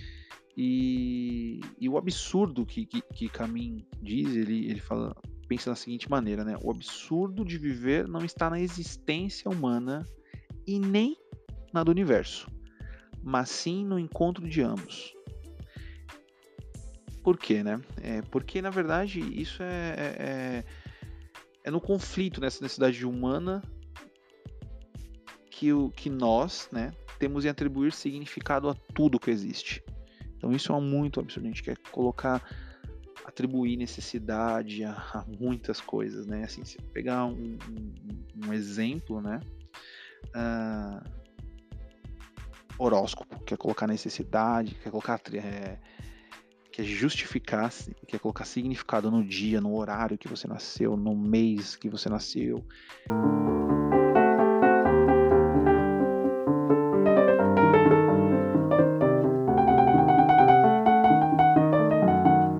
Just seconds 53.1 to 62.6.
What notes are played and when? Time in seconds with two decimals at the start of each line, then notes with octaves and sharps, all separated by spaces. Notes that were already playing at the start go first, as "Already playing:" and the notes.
Already playing: A2 A#4
53.23 D3
53.47 D2
53.69 D3
53.92 C4 G4
54.15 A3 F#4
54.38 A3 G4
54.62 C4 F#4
54.85 D#2 G4
55.08 C4 G4
55.31 D#2 G4
55.54 D3
55.66 G4
55.77 G3
56.00 C4
56.24 C4
56.47 D3
56.70 D3 A4
56.93 G3
57.06 D#5
57.16 C4 D5
57.28 C5
57.39 G2 A#4
57.57 A#4
57.63 D#3
57.73 A4
57.85 D#3
57.91 A4
58.08 G2
58.32 C4
58.54 D#3
58.71 D5
58.79 D#3 C5
59.01 C3 D5
59.24 C3
59.47 D2 F#5
59.58 G5
59.67 C3 F#5
59.78 G5
59.87 F#5
59.94 D#3 G5
60.08 F#5
60.17 D#3 G5
60.29 F#5
60.38 C3 G5
60.48 F#5
60.63 A3
60.86 A3 F#5
61.04 F#5
61.10 D#3
61.21 G5
61.32 D#3
61.39 F#5
61.56 D#3 D#5
61.73 D5
61.79 A3
61.91 D#5
62.02 F#2
62.08 F#5
62.25 D#3 F#5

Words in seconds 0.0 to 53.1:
E, e o absurdo que, que, que Camin diz, ele, ele fala, pensa da seguinte maneira, né? O absurdo de viver não está na existência humana e nem na do universo, mas sim no encontro de ambos. Por quê, né? É, porque, na verdade, isso é, é, é, é no conflito, nessa necessidade humana que, o, que nós, né, temos em atribuir significado a tudo que existe. Então isso é muito absurdo. A gente quer colocar, atribuir necessidade a, a muitas coisas, né? Assim, se pegar um, um, um exemplo, né? Uh, horóscopo, quer colocar necessidade, quer colocar é, quer justificar, quer colocar significado no dia, no horário que você nasceu, no mês que você nasceu,